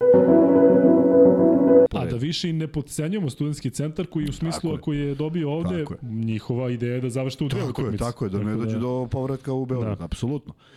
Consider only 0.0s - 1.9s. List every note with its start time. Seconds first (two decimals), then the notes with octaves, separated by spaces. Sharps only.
0.01 B4
0.14 F#3
0.28 E4
0.42 C#4
0.55 B4
0.70 F#3
0.83 E4
0.97 C#4
1.12 B4
1.25 F#3
1.39 E4
1.53 C#4
1.67 B4